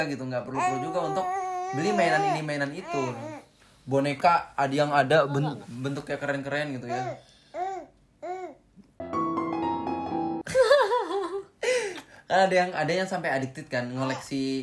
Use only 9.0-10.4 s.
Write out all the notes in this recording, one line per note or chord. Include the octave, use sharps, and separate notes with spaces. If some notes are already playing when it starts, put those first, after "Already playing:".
Already playing: F2 E5
E3 C#6
E3 C6
G#5
F2 A#5
F2 G#5
G#5
E3 G5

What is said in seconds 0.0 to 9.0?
gitu, nggak perlu perlu juga untuk beli mainan ini mainan itu. Boneka ada yang ada ben- bentuknya keren-keren gitu ya.